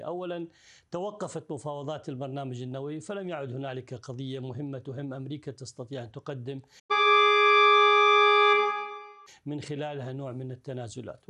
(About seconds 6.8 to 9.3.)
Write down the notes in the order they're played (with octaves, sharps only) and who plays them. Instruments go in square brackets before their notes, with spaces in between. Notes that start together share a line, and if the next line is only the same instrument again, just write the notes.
[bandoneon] G#4 D6